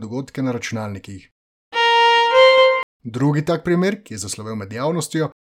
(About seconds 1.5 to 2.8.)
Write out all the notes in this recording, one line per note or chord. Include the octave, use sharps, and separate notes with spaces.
A#4
C5